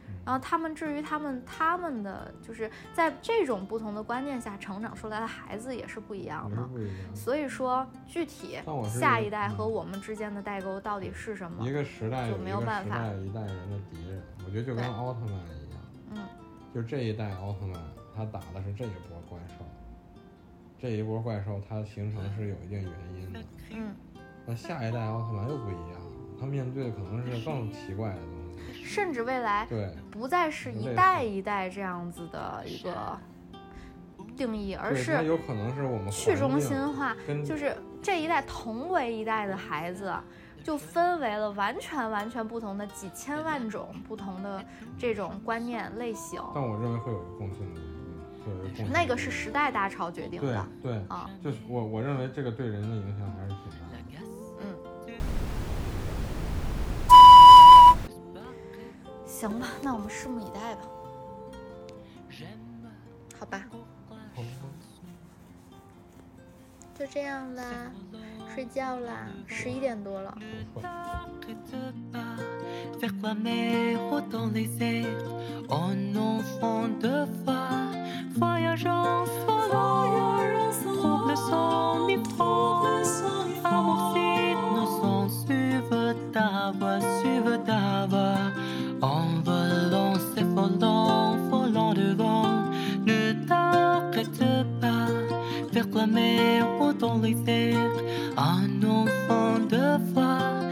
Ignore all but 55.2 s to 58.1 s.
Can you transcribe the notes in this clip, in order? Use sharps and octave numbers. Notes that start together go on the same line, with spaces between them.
B5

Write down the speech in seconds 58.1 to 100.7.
行吧，那我们拭目以待吧，好吧，就这样啦，睡觉啦，十一点多了。Volant, s'effolant, volant devant, ne t'arrête pas, faire quoi mer dans les airs, un enfant de foi,